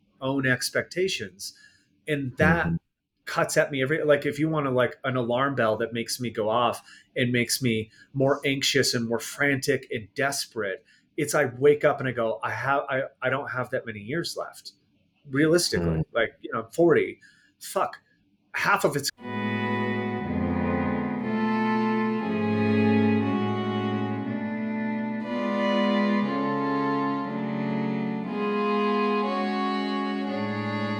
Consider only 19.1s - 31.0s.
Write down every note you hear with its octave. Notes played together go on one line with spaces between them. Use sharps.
A2 G#3 B3 F#4 B4
F2 D3 G#3 B3
B2 A3 F4 A4
G#2 F3 A3 C#4 G#4
A2 G#3 C#4 F#4
B2 A3 D4
G#3 B3 F4 B4 D5
C#3 G#3 C#4 F4 A4
C#3 F#3 A3 D4
G#3 B3 F4 G#4
G#3 C#4 F#4 C#5
A2 G#3 D4 G#4 C#5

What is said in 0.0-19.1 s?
own expectations. And that mm-hmm. cuts at me every, like, if you want to, like, an alarm bell that makes me go off and makes me more anxious and more frantic and desperate, it's I wake up and I go, I have, I, I don't have that many years left. Realistically, mm. like, you know, 40, fuck, half of it's